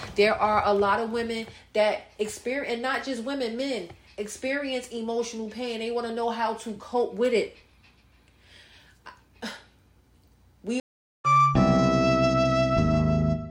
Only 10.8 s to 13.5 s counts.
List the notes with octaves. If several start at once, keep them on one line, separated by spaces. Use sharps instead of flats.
C#3 D6
C2 B2 F#3 G3 E5
G#1 D#2